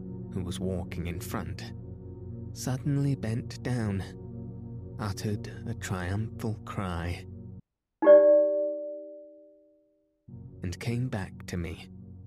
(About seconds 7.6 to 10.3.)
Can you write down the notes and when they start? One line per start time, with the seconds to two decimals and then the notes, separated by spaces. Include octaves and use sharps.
8.02 D#4 G4 D5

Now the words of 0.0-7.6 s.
who was walking in front, suddenly bent down, uttered a triumphal cry,